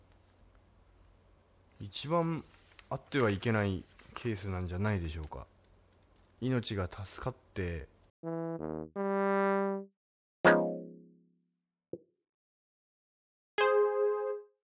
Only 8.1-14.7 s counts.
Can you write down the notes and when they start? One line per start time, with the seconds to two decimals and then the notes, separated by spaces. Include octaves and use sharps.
8.24 E3
8.59 D#2
8.97 G3
10.45 F3 G#3 B3 C#4 D#4
13.58 G#4 C5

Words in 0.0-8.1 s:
一番あってはいけないケースなんじゃないでしょうか。命が助かって